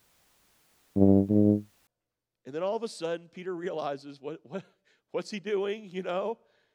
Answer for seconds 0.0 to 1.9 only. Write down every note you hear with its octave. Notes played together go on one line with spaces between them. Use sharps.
G2
G#2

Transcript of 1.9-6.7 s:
And then all of a sudden, Peter realizes what, what, What's he doing, you know?